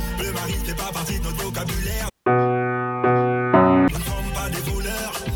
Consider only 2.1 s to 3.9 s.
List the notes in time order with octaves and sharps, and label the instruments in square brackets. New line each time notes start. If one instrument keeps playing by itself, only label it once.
[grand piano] B2
B2
F#2